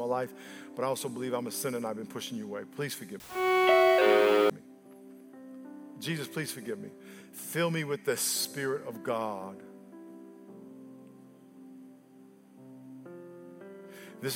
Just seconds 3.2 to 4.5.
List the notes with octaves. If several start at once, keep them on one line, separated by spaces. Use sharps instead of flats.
F#4
E5
G#4 C5